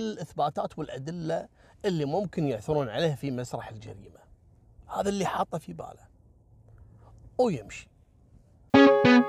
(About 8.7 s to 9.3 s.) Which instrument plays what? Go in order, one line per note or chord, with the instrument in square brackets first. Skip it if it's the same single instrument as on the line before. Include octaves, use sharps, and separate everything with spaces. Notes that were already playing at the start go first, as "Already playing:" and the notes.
[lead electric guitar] C#4 [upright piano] G#4 C#5
[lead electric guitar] B3